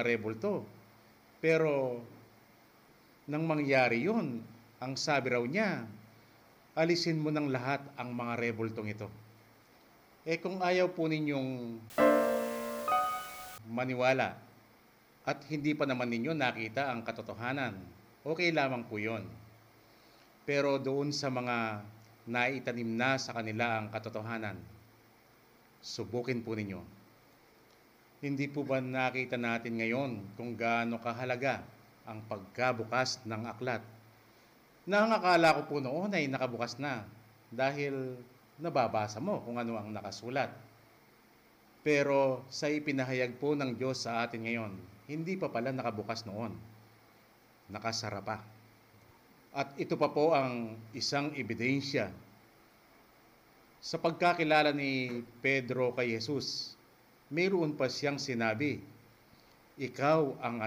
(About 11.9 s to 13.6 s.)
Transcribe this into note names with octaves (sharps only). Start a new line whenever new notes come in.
A#3 D4 C5 E5
F#5 D#6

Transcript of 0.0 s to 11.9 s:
rebulto. Pero nang mangyari yun, ang sabi raw niya, alisin mo ng lahat ang mga rebultong ito. Eh kung ayaw po ninyong